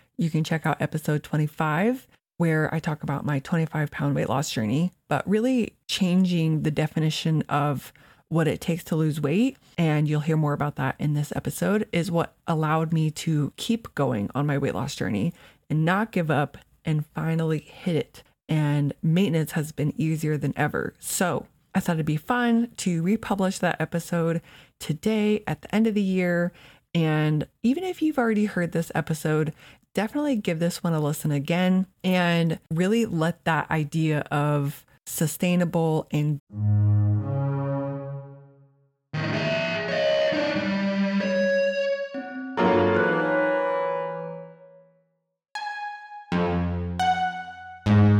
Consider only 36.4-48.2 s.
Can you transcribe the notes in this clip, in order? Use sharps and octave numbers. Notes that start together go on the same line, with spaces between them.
G#2
C#3
A2 D#3
G#4 E5
C#5 D#5
D#4 D5
G3
C#5
C4
G2 F#3 A#3 F4 G#4 A4
E3 D#4 C5 F#6
C#5
G#5
F2
F#5
G#2